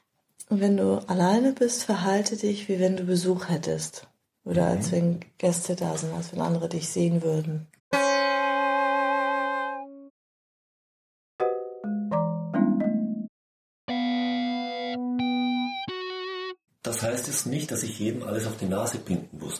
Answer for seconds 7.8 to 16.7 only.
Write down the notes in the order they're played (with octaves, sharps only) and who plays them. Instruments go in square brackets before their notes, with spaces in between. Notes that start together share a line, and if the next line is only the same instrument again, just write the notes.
[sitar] C#4 [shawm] C5 [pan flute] G#5
[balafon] F#4 G4 B4 C5 D#5 F#5
G#3
E3 D5 A#5 D6
G3 G#3 B3 C#4 D4 E4
A3 D#5
[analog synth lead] B3 [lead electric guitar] D5 F5
[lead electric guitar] G5
F#4